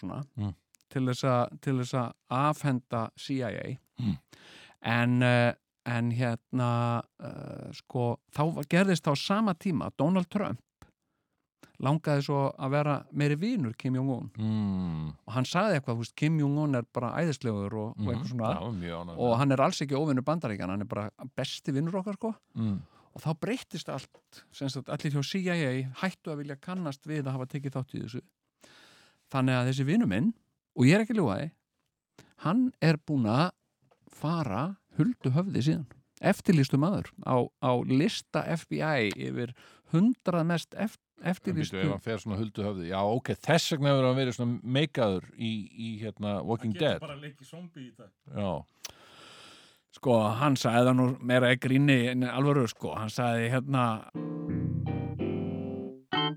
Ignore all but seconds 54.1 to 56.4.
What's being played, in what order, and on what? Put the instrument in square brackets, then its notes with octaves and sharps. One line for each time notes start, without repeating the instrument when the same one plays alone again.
[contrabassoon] D3 [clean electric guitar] E3 A#3 C5
[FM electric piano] F#2 B2 D#3
[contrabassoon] F1 [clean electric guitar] D4 A#4 G5
[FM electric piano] G2 D#3 F3 [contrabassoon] C3 [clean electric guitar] G3 A3 B3
[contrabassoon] D3 [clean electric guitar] D#3 D#4 [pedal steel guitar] F#4 A4 C6 [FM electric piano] G6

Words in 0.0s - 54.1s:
svona Mm. til þess að afhenda CIA Mm. en uh, en hérna uh, sko, þá gerðist á sama tíma Donald Trump langaði svo að vera meiri vinur Kim Jong-un Mm. og hann sagði eitthvað, veist, Kim Jong-un er bara æðislegur og, og eitthvað svona Já, og hann er alls ekki óvinnur bandaríkjan hann er bara besti vinnur okkar sko Mm. Og þá breyttist allt sagt, allir hjá CIA hættu að vilja kannast við að hafa tekið þátt í þessu. Þannig að þessi vinnu minn og ég er ekki ljúaði hann er búin að fara huldu höfði síðan. Eftirlýstu maður á, á lista FBI yfir hundrað mest eftirlýstu höfði já ok, þess vegna hefur hann verið svona meikaður í, í hérna Walking Dead. bara að leiki zombi í dag. Já, Sko, hann sagði það nú meira ekki gríni en alvöru, sko, hann sagði hérna,